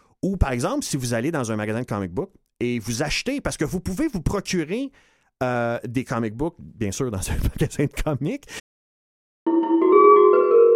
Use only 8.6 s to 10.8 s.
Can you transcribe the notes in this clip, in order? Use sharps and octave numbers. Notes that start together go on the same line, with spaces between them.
E4
E4
F#4
G#4
G#4
F#4
B4
A#4